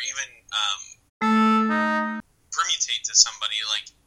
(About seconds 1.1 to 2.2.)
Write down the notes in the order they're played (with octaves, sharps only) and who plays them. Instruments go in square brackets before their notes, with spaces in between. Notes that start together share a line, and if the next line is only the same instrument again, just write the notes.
[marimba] A3 [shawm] A4
[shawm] D#4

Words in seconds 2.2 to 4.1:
permutate to somebody like